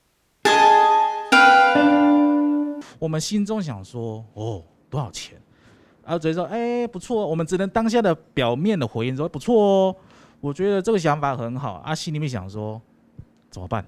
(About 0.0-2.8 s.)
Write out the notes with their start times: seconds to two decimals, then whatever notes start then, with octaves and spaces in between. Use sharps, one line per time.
0.45 G#4 D#5 G#5 A5
1.32 B4 F5 G5
1.75 D4